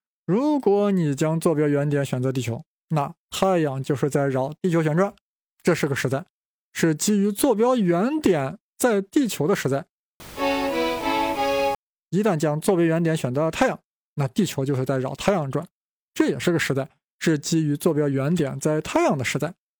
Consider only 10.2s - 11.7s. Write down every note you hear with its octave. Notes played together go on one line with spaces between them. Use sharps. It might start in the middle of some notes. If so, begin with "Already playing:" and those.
C#4 F#4 A4 C#5
B3 E4 B4
C#4 E4 A4
C#4 G#4 C#5 G#5